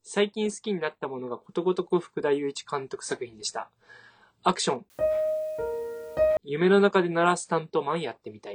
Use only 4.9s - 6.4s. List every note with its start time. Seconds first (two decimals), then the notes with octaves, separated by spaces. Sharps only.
4.99 D#5
5.58 A#4
6.17 D#5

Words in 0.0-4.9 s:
最近好きになったものがことごとく福田雄一監督作品でした。アクション。